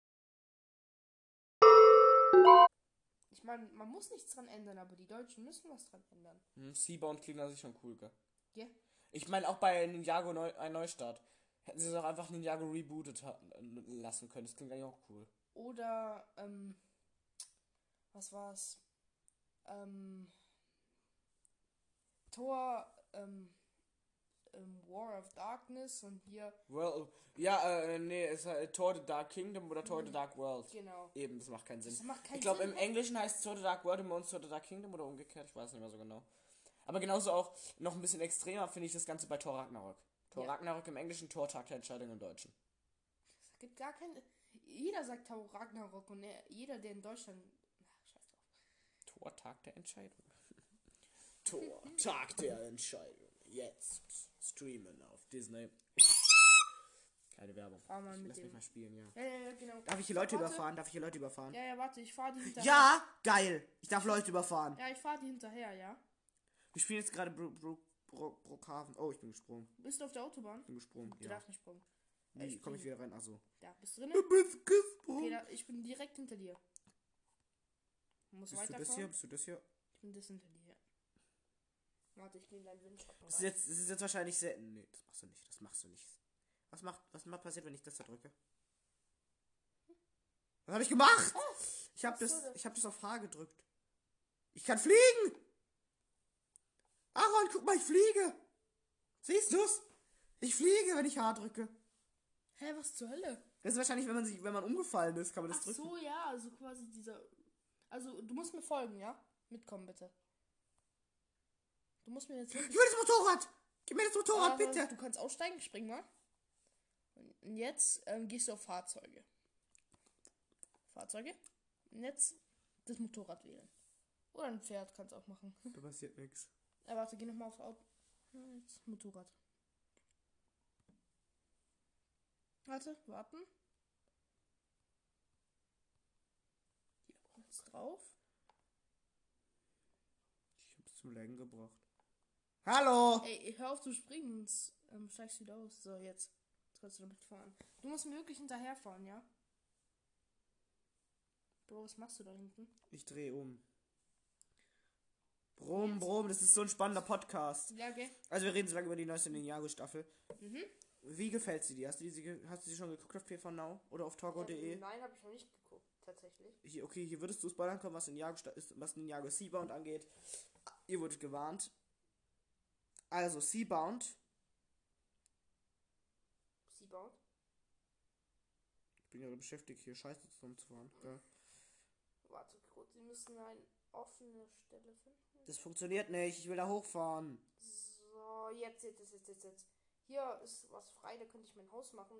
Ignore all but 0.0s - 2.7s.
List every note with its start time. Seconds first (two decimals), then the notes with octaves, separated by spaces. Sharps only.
1.62 A4 B4 C5 D6 E6
2.33 F#4
2.45 F5 B5 C6